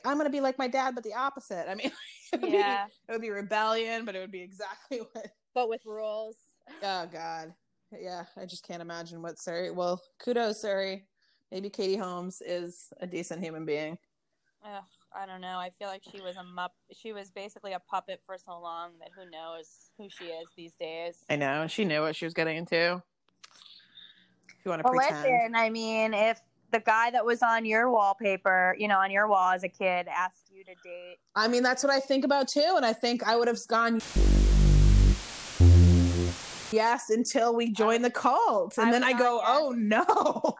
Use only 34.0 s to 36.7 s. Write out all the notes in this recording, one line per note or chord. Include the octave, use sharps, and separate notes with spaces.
G1
F2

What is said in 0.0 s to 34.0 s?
"I'm gonna be like my dad, but the opposite." I mean, it would, yeah, be, it would be rebellion, but it would be exactly what but with rules. Oh God, yeah, I just can't imagine what Suri. Well, kudos, Suri. Maybe Katie Holmes is a decent human being. Ugh, I don't know. I feel like she was a mup. She was basically a puppet for so long that who knows who she is these days. I know, she knew what she was getting into. If you want to But pretend, listen, I mean, if the guy that was on your wallpaper, you know, on your wall as a kid, asked you to date, I mean, that's what I think about too. And I think I would have gone